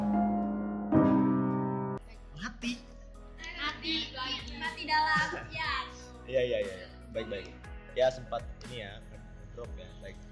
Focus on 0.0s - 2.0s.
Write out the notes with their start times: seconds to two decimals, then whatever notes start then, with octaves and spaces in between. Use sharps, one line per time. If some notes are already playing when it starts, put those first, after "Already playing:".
Already playing: A#1 G#2 F3 G#3 G#5
0.13 F4 F5
0.92 C3 G3 D#4 D#5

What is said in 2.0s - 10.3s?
mati? Mati mati dalam ya. Iya iya iya. Baik baik ya sempat ini ya drop ya baik.